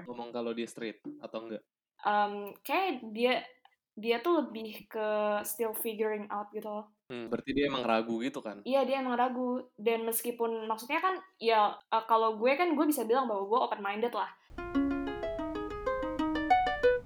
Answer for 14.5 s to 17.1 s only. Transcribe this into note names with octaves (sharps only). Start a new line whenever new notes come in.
F4
C#4
F4
G#4
E5
D#4
G#4
G#4
C5
D#4
D#4
D5
F#5
D5
B4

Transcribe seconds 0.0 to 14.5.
ngomong kalau dia straight atau enggak. Um, kayak dia dia tuh lebih ke still figuring out gitu loh. Hmm, berarti dia emang ragu gitu kan? Iya dia emang ragu dan meskipun maksudnya kan ya uh, kalau gue kan gue bisa bilang bahwa gue open minded lah